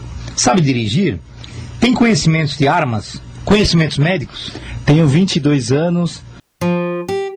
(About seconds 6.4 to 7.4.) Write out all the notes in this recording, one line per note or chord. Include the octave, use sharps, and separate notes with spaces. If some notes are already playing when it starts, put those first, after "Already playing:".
F3
G4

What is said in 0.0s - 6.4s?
Sabe dirigir? Tem conhecimentos de armas? Conhecimentos médicos? Tenho 22 anos,